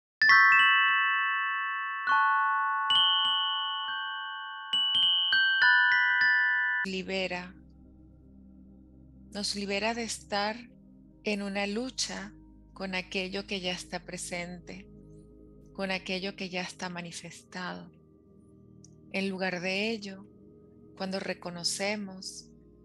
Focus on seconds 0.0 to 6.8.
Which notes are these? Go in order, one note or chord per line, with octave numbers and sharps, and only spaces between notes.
A6
C#6 E6 G6 B6
E7
F#7
F#7
A5 C#6 F#6
F#7
G7
F#7
C#6 G6
F#7
G7
F#7
G6
B5 F#6 A6
B6
G6
A6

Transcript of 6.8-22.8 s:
libera, nos libera de estar en una lucha con aquello que ya está presente, con aquello que ya está manifestado. En lugar de ello, cuando reconocemos,